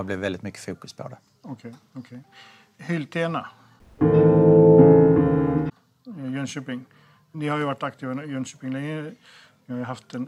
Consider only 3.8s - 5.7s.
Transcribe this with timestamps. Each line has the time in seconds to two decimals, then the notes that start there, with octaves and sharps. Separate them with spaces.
4.01 D#2 A2 D#3 E3 C4 D#4 A4
4.78 C#2 C#3
5.16 D#2 D#3
5.54 D#3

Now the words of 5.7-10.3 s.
Jönköping. Ni har ju varit aktiva i Jönköping länge. Ni har haft en,